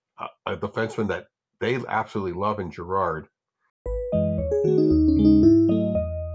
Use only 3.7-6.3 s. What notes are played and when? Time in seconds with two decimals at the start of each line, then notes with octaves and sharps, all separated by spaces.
3.86 G#1 B4
4.12 F#2 E3 G#3 D#5
4.38 D#2 C#5
4.51 G#4
4.64 D#3 A3 F#4
4.78 D#4
4.90 D#2 D#4
5.08 C#4
5.16 C#3 G#3
5.25 D#4
5.43 G#2 E4
5.69 F#3 A3 D#5
5.95 E2 D#5